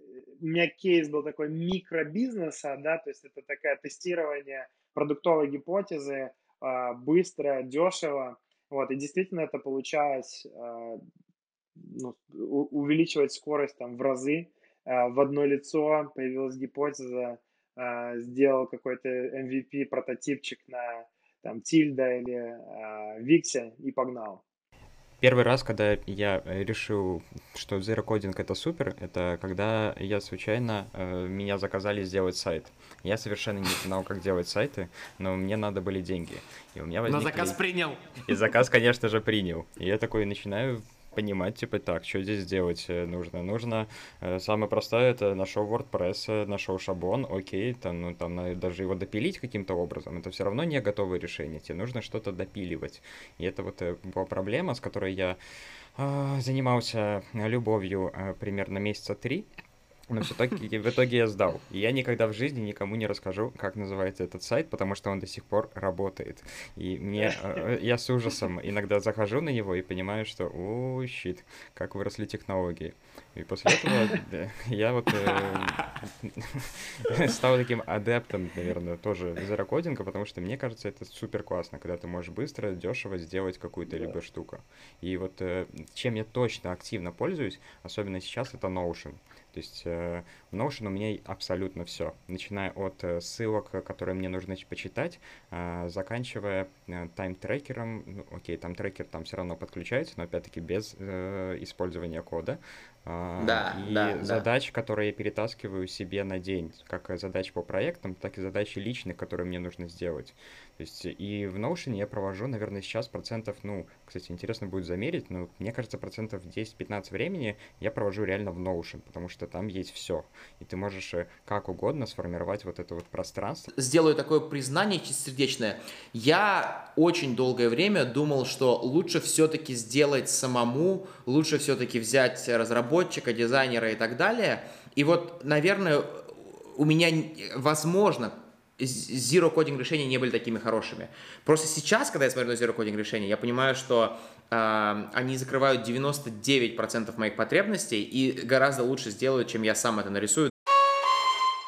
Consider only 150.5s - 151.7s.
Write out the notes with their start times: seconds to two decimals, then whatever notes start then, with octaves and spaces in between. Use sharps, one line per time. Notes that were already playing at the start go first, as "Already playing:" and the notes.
150.68 C#5
151.06 C6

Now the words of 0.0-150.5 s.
у меня кейс был такой микробизнеса, да, то есть это такое тестирование продуктовой гипотезы, быстро, дешево, вот, и действительно это получалось ну, увеличивать скорость там в разы. А, в одно лицо появилась гипотеза, а, сделал какой-то MVP прототипчик на там Тильда или Виксе и погнал. Первый раз, когда я решил, что Zero Coding это супер, это когда я случайно, э, меня заказали сделать сайт. Я совершенно не знал, как делать сайты, но мне надо были деньги. И у меня возникли... Но заказ принял. И заказ, конечно же, принял. И я такой начинаю понимать, типа, так, что здесь делать э, нужно? Нужно, э, самое простое, это нашел WordPress, э, нашел шаблон, окей, там, ну, там, надо даже его допилить каким-то образом, это все равно не готовое решение, тебе нужно что-то допиливать. И это вот была проблема, с которой я э, занимался любовью примерно месяца три, но в итоге, в итоге я сдал. И я никогда в жизни никому не расскажу, как называется этот сайт, потому что он до сих пор работает. И мне э, я с ужасом иногда захожу на него и понимаю, что о, щит, как выросли технологии. И после этого я вот э, стал таким адептом, наверное, тоже зерокодинга, потому что мне кажется, это супер классно, когда ты можешь быстро, дешево сделать какую-то либо штуку. И вот э, чем я точно активно пользуюсь, особенно сейчас, это Notion. То есть э, в Notion у меня абсолютно все, начиная от э, ссылок, которые мне нужно почитать, э, заканчивая тайм-трекером, ну, окей, там трекер там все равно подключается, но опять-таки без использования кода, а, да, и да, задач, да. которые я перетаскиваю себе на день, как задачи по проектам, так и задачи личных, которые мне нужно сделать. То есть и в Notion я провожу, наверное, сейчас процентов, ну, кстати, интересно будет замерить, но мне кажется, процентов 10-15 времени я провожу реально в Notion, потому что там есть все. И ты можешь э, как угодно сформировать вот это вот пространство. Сделаю такое признание чистосердечное. Я очень долгое время думал, что лучше все-таки сделать самому, лучше все-таки взять разработчика, дизайнера и так далее. И вот, наверное, у меня, возможно, zero coding решения не были такими хорошими. Просто сейчас, когда я смотрю на zero coding решения, я понимаю, что э, они закрывают 99% моих потребностей и гораздо лучше сделают, чем я сам это нарисую,